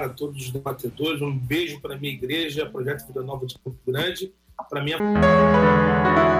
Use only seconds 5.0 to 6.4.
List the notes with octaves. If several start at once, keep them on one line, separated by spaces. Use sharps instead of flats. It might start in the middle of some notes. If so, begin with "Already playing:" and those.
Already playing: G#3
E2
C#5
G#3
B4
D3
D3
D3 F#4
E4